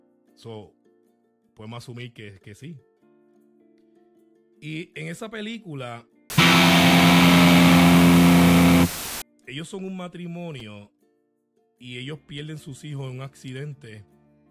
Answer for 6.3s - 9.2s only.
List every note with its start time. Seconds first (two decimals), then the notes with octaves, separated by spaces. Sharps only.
6.38 F2 E3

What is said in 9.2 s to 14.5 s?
ellos son un matrimonio y ellos pierden sus hijos en un accidente.